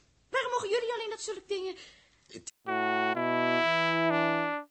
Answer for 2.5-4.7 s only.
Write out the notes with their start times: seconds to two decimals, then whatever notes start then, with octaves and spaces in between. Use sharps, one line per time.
2.67 A2 F#4
3.15 B2 E4
3.63 E3
4.11 D4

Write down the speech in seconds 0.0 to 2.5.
Waarom mogen jullie alleen dat soort dingen... Is...